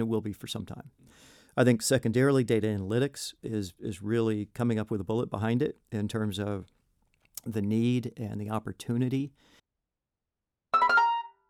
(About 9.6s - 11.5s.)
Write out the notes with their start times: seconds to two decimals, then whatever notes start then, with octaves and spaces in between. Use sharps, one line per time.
10.74 E6
10.82 B5
10.89 F6
10.97 A#5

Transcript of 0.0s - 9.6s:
it will be for some time. I think secondarily, data analytics is is really coming up with a bullet behind it in terms of the need and the opportunity